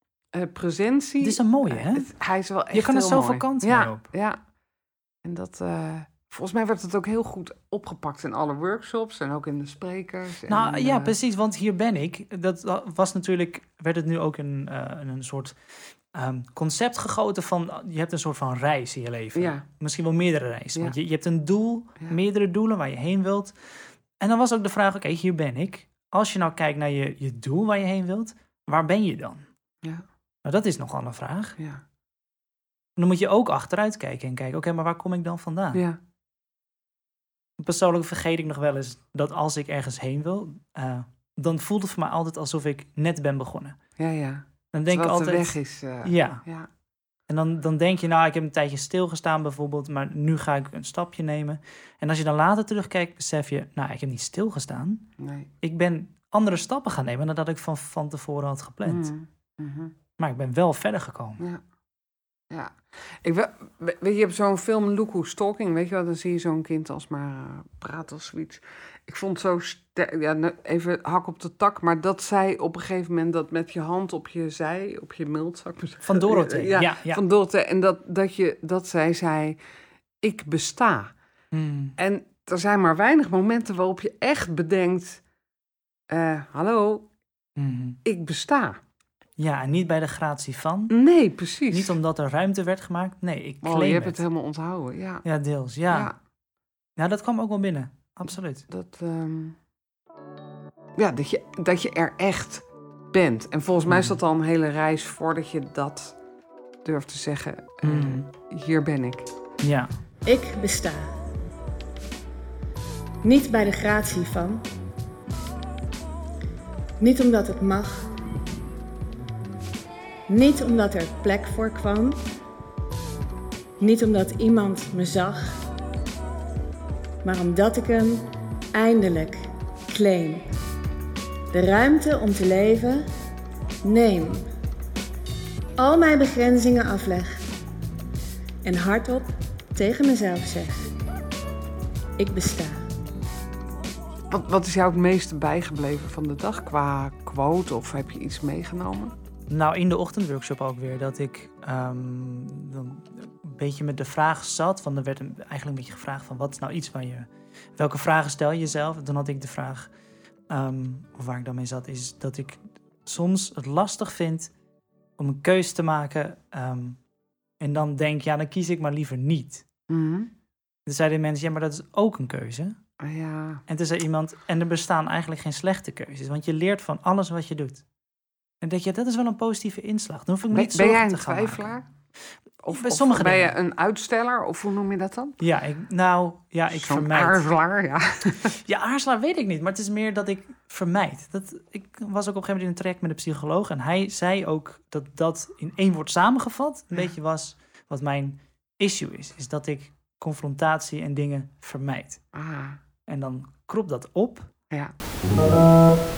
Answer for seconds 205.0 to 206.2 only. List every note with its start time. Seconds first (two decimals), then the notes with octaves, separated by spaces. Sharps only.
205.23 F#2
205.31 G#2
205.38 D#3
205.45 F#2
205.52 E3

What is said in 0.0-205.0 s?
eh, presentie. Het is een mooie, hè? het- hij is wel echt Je kan er zoveel kanten ja, op. Ja, en dat... eh, volgens mij werd het ook heel goed opgepakt in alle workshops en ook in de sprekers. Nou en, ja, eh, precies, want hier ben ik. Dat was natuurlijk, werd het nu ook een, eh, een soort ehm, concept gegoten van, je hebt een soort van reis in je leven. Ja. Misschien wel meerdere reizen. Ja. Want je, je hebt een doel, Ja. meerdere doelen waar je heen wilt. En dan was ook de vraag, oké, hier ben ik. Als je nou kijkt naar je, je doel waar je heen wilt, waar ben je dan? Nou, dat is nogal een vraag. ja, En dan moet je ook achteruit kijken en kijken, oké, maar waar kom ik dan vandaan? ja. Persoonlijk vergeet ik nog wel eens dat als ik ergens heen wil, eh, dan voelt het voor mij altijd alsof ik net ben begonnen. Ja, ja. Dan denk ik Terwijl altijd, weg is. eh, ja. ja. En dan, dan denk je, nou, ik heb een tijdje stilgestaan bijvoorbeeld, maar nu ga ik een stapje nemen. En als je dan later terugkijkt, besef je, nou, ik heb niet stilgestaan. Nee. Ik ben andere stappen gaan nemen dan dat ik van, van tevoren had gepland. Mm. Maar ik ben wel verder gekomen. Ja. Ja. Ik we- we- weet je, je hebt zo'n film Look Who's Talking, weet je wel, dan zie je zo'n kind als maar eh, praat of zoiets. Ik vond zo sterk, ja, nou, even hak op de tak, maar dat zij op een gegeven moment dat met je hand op je zij, op je mild, zou ik maar zeggen. Van Dorothee, Ja, ja, ja. van Dorothee. En dat, dat, je, dat zij zei, ik besta. Hmm. En er zijn maar weinig momenten waarop je echt bedenkt, eh, hallo, Mhm. ik besta. Ja, en niet bij de gratie van. Nee, precies. Niet omdat er ruimte werd gemaakt. Nee, ik claim Oh, je hebt het. het helemaal onthouden, ja. Ja, deels. Ja. ja. ja. dat kwam ook wel binnen. Absoluut. Dat, ehm, ja, dat je, dat je er echt bent. En volgens mij is dat dan een hele reis voordat je dat durft te zeggen. eh, Mhm. Hier ben ik. Ja. Ik besta. Niet bij de gratie van. Niet omdat het mag. Niet omdat er plek voor kwam. Niet omdat iemand me zag. Maar omdat ik hem eindelijk claim. De ruimte om te leven neem. Al mijn begrenzingen afleg. En hardop tegen mezelf zeg: Ik besta. Wat, wat is jou het meeste bijgebleven van de dag qua quote? Of heb je iets meegenomen? Nou, in de ochtendworkshop ook weer. Dat ik ehm, dan een beetje met de vraag zat. Van, er werd een- eigenlijk een beetje gevraagd van... Wat is nou iets waar je... Welke vragen stel je jezelf? En toen had ik de vraag... ehm, of waar ik dan mee zat, is dat ik soms het lastig vind... om een keuze te maken. ehm, en dan denk, ja, dan kies ik maar liever niet. Mhm. Toen zeiden mensen, ja, maar dat is ook een keuze. Ja, En toen zei iemand, en er bestaan eigenlijk geen slechte keuzes. Want je leert van alles wat je doet. En denk je, dat is wel een positieve inslag. Dan hoef ik me ben, niet ben zorgen jij een te gaan maken. twijfelaar? Of, Bij of sommige ben je een uitsteller? Of hoe noem je dat dan? Ja, ik, nou, ja, ik vermijd. aarzelaar, ja. Ja, aarzelaar weet ik niet, maar het is meer dat ik vermijd. Dat, ik was ook op een gegeven moment in een traject met een psycholoog en hij zei ook dat dat in één woord samengevat een Ja. beetje was wat mijn issue is. Is dat ik confrontatie en dingen vermijd. Ah, En dan krop dat op ja.